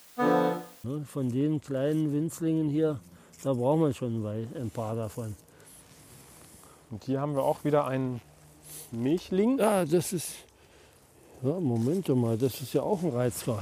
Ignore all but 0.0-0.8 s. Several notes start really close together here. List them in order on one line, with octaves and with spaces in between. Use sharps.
B3 D3 F3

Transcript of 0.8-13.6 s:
Ne? Von den kleinen Winzlingen hier, da braucht man schon ein paar davon. Und hier haben wir auch wieder einen Milchling. Ja, das ist. Ja, Moment mal, das ist ja auch ein Reizker.